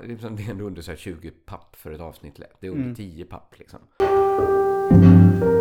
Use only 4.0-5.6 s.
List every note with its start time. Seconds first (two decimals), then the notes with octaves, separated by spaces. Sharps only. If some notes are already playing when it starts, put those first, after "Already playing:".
Already playing: G4
4.39 G4
4.91 G2 F3 C4
5.42 A#4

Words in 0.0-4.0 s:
Det är som- det är ändå under så här 20 papp för ett avsnitt. Det är under 10 papp liksom.